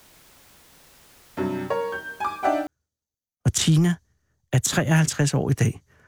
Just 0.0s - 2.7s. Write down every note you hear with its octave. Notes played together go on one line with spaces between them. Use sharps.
G2 C3 F#3
A#4 C#5
G6
G#5 D6
D4 D#4 D5 E5 F#5 G5